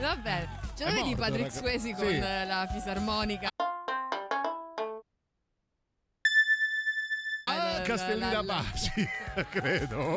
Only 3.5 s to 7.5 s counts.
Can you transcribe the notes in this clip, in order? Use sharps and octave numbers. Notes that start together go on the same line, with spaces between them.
F4
C4
G3
C#4
E4
A3
A6